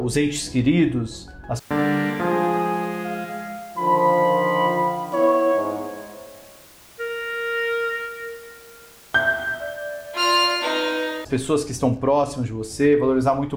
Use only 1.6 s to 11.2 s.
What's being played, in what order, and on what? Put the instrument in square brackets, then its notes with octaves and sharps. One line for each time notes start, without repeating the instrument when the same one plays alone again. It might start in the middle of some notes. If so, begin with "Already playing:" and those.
[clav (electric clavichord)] D3 [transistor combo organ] G3 A#3 D4
[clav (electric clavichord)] F3 [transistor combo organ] G#3 [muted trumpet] G#4
[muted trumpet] F5
[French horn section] D3 D#3 F3 [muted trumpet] B5
[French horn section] B3 E4 [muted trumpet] C#5
[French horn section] G#2
[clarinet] A#4
[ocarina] E5 [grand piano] G6
[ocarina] D5
[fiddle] F4 F6
[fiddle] D#4 [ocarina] B4